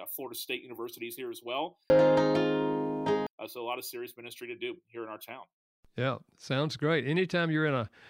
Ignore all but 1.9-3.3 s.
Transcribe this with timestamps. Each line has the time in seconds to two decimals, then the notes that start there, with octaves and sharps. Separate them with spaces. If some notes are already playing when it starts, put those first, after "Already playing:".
Already playing: D#3 G#3 C4 D#4 G#4 A#4
1.99 F4
2.17 D#4
2.35 F4
3.06 G#3 D#4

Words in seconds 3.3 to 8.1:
Uh, so a lot of serious ministry to do here in our town. Yeah, sounds great. Anytime you're in a